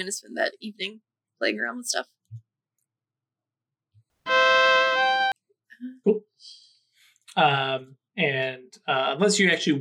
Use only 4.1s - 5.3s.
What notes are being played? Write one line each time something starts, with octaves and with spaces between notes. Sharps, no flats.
C5 E5
G5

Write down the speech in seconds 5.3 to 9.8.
Um, and uh, unless you actually